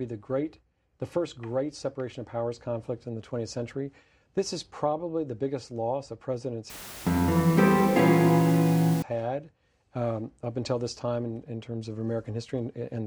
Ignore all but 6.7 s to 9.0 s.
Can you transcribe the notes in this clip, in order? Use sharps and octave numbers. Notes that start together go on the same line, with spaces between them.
F2
E3
G3 B3 G4 A4 C5
A#2 E3 A#3 B3 C#4 F4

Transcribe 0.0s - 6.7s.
be the great, the first great separation of powers conflict in the 20th century. This is probably the biggest loss a president's